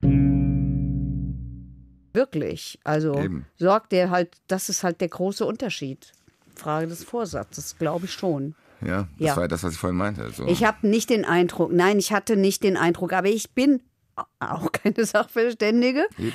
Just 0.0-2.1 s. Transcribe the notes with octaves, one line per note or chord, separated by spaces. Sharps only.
B1 C#3